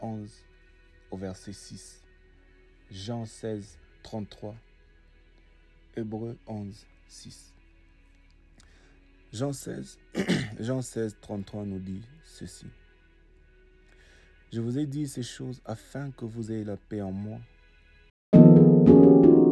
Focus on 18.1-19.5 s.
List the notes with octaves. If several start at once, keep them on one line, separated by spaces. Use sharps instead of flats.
D#3 F3 A#3 B3 A4 D#5
G#4
A#3 C#4 F#4 G#4
G4
D#4 F4 F#4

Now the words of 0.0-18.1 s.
11, au verset 6. Jean 16, 33. Hébreu 11, 6. Jean 16, Jean 16, 33 nous dit ceci. Je vous ai dit ces choses afin que vous ayez la paix en moi.